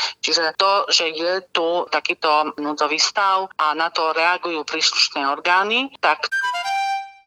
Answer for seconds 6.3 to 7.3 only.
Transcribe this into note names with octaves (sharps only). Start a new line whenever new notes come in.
G6
B5
F5
G5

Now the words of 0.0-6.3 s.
Čiže to, že je tu takýto núdzový stav a na to reagujú príslušné orgány, tak